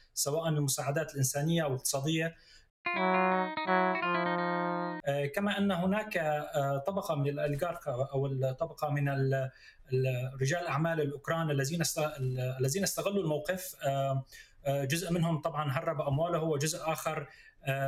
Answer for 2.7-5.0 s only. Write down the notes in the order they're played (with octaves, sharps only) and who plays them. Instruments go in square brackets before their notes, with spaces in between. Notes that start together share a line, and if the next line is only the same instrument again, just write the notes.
[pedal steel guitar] F4
[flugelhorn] F#3 [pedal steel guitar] E4
[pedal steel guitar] F4
D#4
D#4
[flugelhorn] F#3 [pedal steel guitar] E4
[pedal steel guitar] F#4
[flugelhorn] F3 [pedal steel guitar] F4
[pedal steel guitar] E4
D#4
D#4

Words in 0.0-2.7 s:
سواء المساعدات الإنسانية أو الاقتصادية.